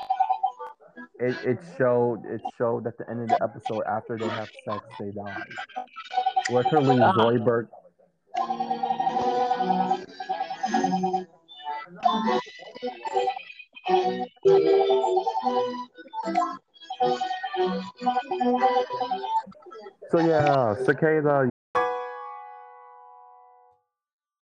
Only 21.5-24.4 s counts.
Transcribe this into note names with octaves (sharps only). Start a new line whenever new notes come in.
B4 F#5 G#5 C#6 D6 G#6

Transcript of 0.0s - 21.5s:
It, it showed it showed at the end of the episode after they have sex they die. Literally, Ah. Zoidberg. So yeah, cicada.